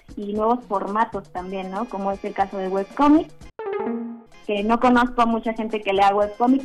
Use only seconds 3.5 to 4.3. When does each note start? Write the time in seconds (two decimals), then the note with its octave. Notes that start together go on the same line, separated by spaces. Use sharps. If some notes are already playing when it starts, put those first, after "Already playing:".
3.59 A4
3.66 G4
3.73 G#4
3.79 A3
3.86 A#3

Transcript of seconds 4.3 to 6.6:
que no conozco a mucha gente que lea webcomics.